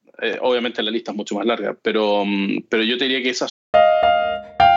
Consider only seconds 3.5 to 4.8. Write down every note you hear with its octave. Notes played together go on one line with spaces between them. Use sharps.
D#5 F5
D#5 F5
F5 G5